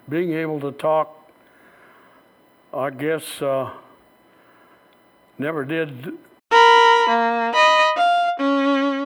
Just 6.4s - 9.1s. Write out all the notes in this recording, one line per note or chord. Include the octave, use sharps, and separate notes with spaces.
A#4 B5
A#3
D#5 B5
F5
C#4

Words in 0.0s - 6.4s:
being able to talk, I guess, uh, never did